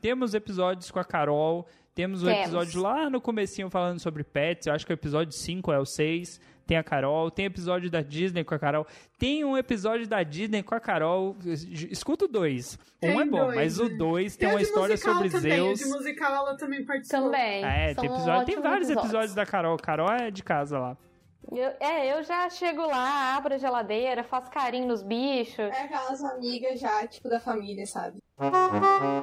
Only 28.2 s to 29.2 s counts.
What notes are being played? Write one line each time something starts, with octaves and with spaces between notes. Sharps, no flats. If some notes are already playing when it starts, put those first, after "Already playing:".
C#3
F#4
G#2
G4
C#3